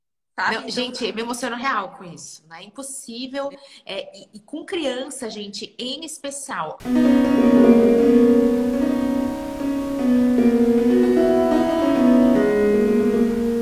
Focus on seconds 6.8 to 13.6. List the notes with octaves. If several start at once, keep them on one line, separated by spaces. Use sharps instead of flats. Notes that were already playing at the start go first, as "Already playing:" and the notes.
B3
D#4
C#4
C#4
A#3
B3
G#3
A#3
A#3
C#4
B3
C#4
D#4
C#4
B3
A#3
B3
F#4
F#4
E4
D#4
E4
D#4
C#4
B3
G#3
A#3
A#3
A#3
A#3